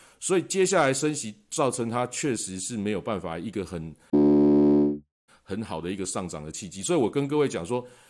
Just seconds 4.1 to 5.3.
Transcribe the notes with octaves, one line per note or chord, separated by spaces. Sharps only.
D2